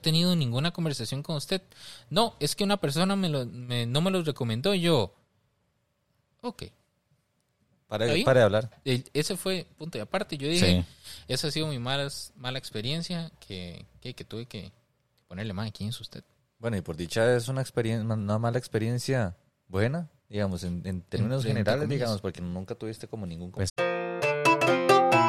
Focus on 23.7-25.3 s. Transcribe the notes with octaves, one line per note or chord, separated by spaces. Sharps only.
F3 A#3
D3 D4
E4
E4
F3 C4 F4
G4
A#2 E4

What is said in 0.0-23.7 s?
tenido ninguna conversación con usted. No, es que una persona me lo- me- no me los recomendó y yo. Ok, Para, para de hablar. el- ese fue punto y aparte. Yo dije, Sí. esa ha sido mi malas, mala experiencia que, que, que tuve que ponerle más. ¿Quién es usted? Bueno, y por dicha es una experiencia, una mala experiencia buena, digamos, en, en términos generales, digamos, porque nunca tuviste como ningún Pues